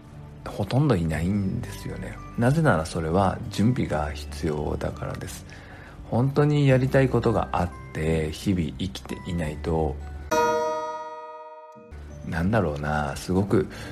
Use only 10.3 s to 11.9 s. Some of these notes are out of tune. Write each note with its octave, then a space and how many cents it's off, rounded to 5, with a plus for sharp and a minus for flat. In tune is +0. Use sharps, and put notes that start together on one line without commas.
D#4 +0 A#4 +35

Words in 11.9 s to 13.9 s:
なんだろうなすごく